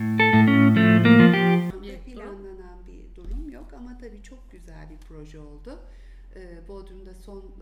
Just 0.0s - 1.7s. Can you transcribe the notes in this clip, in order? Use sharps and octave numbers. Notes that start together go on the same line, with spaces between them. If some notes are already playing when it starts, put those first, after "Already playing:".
Already playing: A2
A4
A2
C#4
F3 A3
A#3
F3
G4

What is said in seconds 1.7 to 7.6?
sonrasında bir durum. planlanan bir durum yok ama tabii çok güzel bir proje oldu. Ee, Bodrum'da son